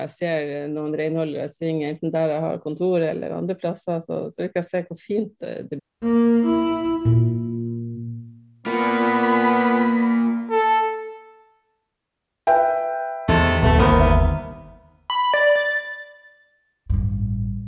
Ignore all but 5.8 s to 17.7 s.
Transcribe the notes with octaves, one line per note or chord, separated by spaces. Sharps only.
A#3
E4
A#2
A#3 B3 F4 B5
A4
B4 E5 G5
E2 C3 D#3 G#3 A3
D#1 C2 A3 B3
G1 D#2 C3 D#3 A#3 B3 C5
E5
B5
D5
A6
A1 G2